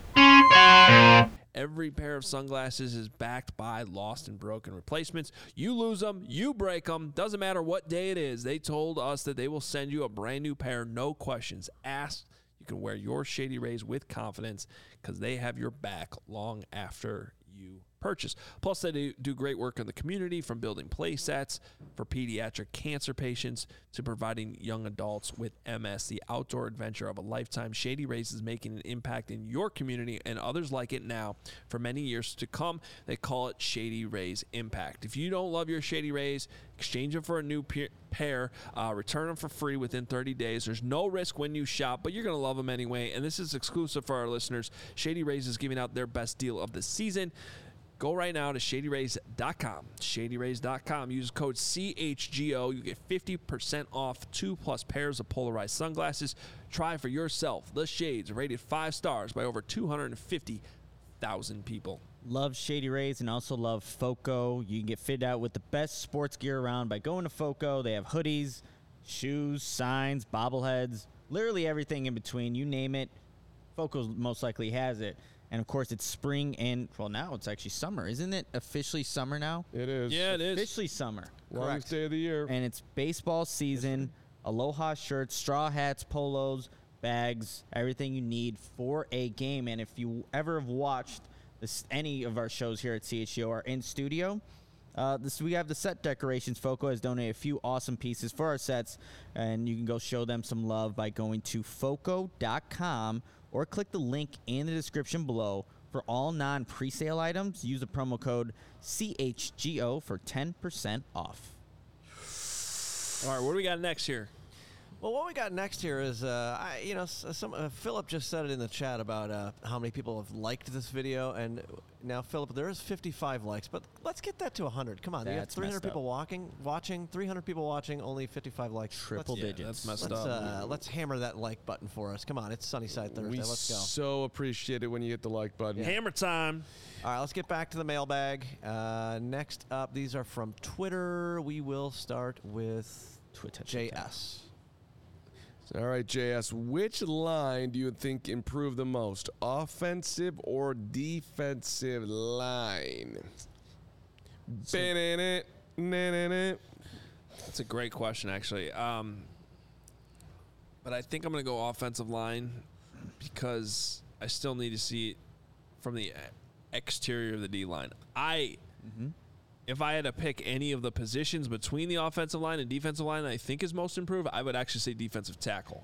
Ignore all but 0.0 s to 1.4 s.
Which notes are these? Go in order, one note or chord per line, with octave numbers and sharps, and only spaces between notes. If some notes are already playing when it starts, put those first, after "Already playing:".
C#4 C6
C#5 F#5
A#2 C5